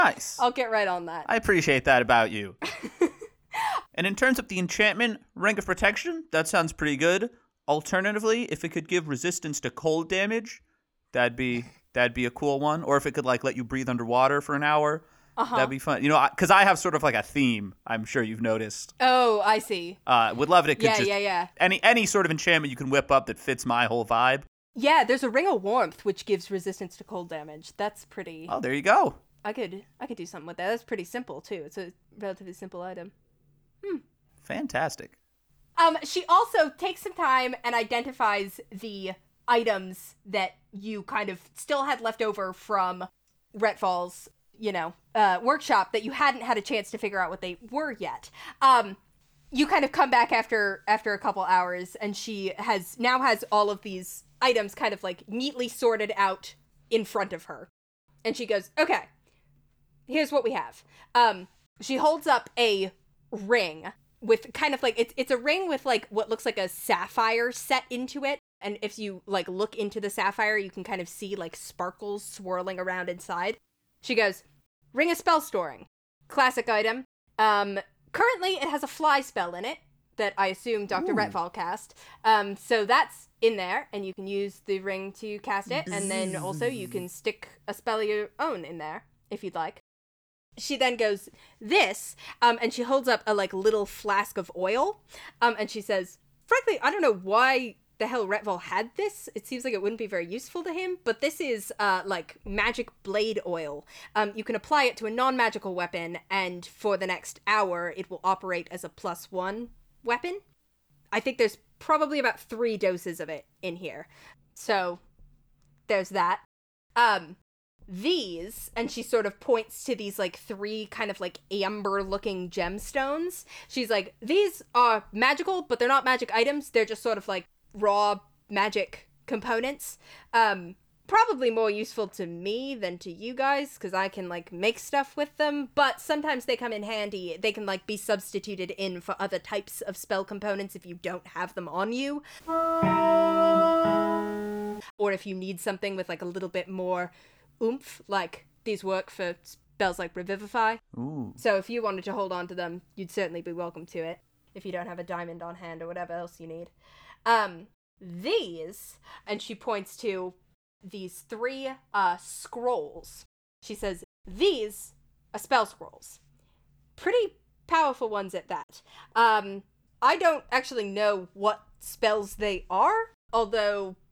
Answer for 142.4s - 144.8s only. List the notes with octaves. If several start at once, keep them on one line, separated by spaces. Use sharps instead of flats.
E4
G3 E5 A#5
G#3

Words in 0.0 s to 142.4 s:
Nice. I'll get right on that. I appreciate that about you. and in terms of the enchantment, Ring of Protection, that sounds pretty good. Alternatively, if it could give resistance to cold damage, that'd be that'd be a cool one. Or if it could like let you breathe underwater for an hour, that'd be fun. You know, because I, have sort of like a theme. I'm sure you've noticed. oh, I see. Uh, would love it. It could Yeah, just yeah, yeah. any any sort of enchantment you can whip up that fits my whole vibe. Yeah, there's a ring of warmth which gives resistance to cold damage. That's pretty. Oh, there you go. I could I could do something with that. That's pretty simple too. It's a relatively simple item. Fantastic. Um, she also takes some time and identifies the items that you kind of still had left over from Retval's, you know, uh, workshop that you hadn't had a chance to figure out what they were yet. Um, you kind of come back after after a couple hours, and she has now has all of these items kind of like neatly sorted out in front of her, and she goes, "Okay, here's what we have." Um, she holds up a ring with kind of like it's it's a ring with like what looks like a sapphire set into it and if you like look into the sapphire you can kind of see like sparkles swirling around inside. She goes ring of spell storing. Classic item. Um currently it has a fly spell in it that i assume dr retval cast. Um so that's in there and you can use the ring to cast it. And then also you can stick a spell of your own in there if you'd like. She then goes this um, and she holds up a like little flask of oil. Um, and she says frankly i don't know why the hell Retval had this it seems like it wouldn't be very useful to him but this is uh, like magic blade oil. Um, you can apply it to a non-magical weapon and for the next hour it will operate as a plus one weapon. I think there's probably about three doses of it in here. So there's that. Um these and she sort of points to these like three kind of like amber looking gemstones. She's like these are magical but they're not magic items. They're just sort of like raw magic components um probably more useful to me than to you guys because i can like make stuff with them but sometimes they come in handy they can like be substituted in for other types of spell components if you don't have them on you